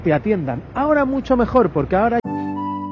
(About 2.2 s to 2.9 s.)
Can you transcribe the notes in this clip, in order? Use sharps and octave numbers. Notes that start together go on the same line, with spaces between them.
G2 D3 G3 B3 D4 A5
B5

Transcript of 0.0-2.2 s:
te atiendan. Ahora mucho mejor, porque ahora